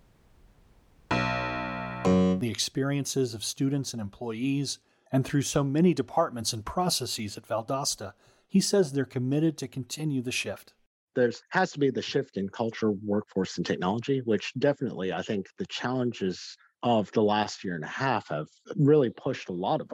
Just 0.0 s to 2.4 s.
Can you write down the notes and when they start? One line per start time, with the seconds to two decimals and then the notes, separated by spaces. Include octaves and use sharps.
1.11 B1
2.05 F#2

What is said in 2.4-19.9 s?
the experiences of students and employees, and through so many departments and processes at Valdosta, he says they're committed to continue the shift. There has to be the shift in culture, workforce, and technology, which definitely I think the challenges of the last year and a half have really pushed a lot of